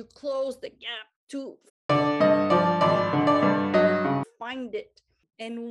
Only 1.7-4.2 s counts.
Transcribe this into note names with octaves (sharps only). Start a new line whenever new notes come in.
D3 D5
G2 D#5
F3 D5
G#1 D5
D3
D5
G2
F#3 D#5
C#3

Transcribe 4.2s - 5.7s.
find it. And